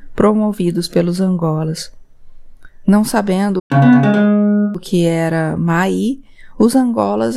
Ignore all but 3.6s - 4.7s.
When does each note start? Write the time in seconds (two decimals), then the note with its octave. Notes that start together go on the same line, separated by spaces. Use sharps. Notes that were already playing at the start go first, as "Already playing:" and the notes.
3.72 C#3
3.82 B3
3.93 C#3
4.03 G#3
4.14 G#3